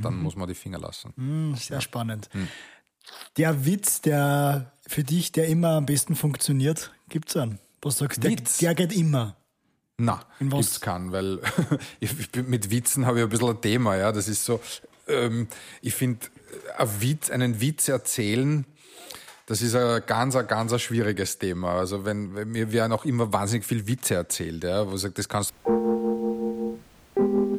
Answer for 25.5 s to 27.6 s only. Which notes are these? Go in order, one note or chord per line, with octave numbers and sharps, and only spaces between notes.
A3 F4 A#4 G5
G#3 B3 G4